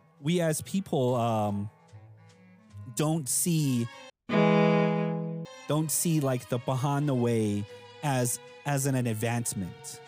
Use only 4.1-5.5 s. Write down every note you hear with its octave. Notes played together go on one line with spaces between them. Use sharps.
E3 G#3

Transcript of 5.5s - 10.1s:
don't see like the Bahana way as as an, an advancement.